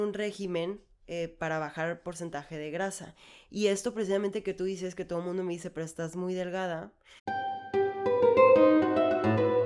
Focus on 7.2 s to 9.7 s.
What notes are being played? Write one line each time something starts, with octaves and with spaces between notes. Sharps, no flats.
G5
G4
B4
A#4
C5
D#4
F#4
E5
F#4
A2
B4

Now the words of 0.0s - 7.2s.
un régimen eh, para bajar porcentaje de grasa. Y esto precisamente que tú dices, que todo el mundo me dice, pero estás muy delgada,